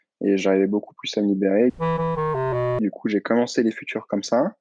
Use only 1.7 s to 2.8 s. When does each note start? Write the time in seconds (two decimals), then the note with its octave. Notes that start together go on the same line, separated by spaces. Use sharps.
1.81 E3
1.98 E3
2.16 D#3
2.34 C3
2.53 B2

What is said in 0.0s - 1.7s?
et j'arrivais beaucoup plus à me libérer.